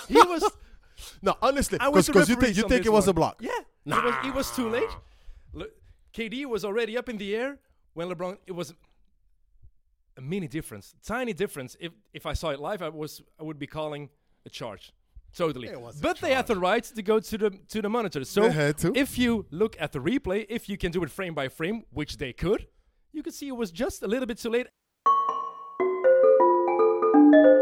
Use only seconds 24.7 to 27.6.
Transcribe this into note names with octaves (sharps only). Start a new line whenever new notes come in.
C#6
C6
F#4
C5
A4
F4
G#5
A4
A4
D4
D#5
C5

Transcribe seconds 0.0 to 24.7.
he was. no, honestly, I was because you think you think it was one. a block. Yeah, it was. It was too late. Le- KD was already up in the air when LeBron. It was a mini difference, tiny difference. If if I saw it live, I was I would be calling a charge. Totally. It was a But they had the right to go to the to the monitor. So They had to. if you look at the replay, if you can do it frame by frame, which they could, you could see it was just a little bit too late.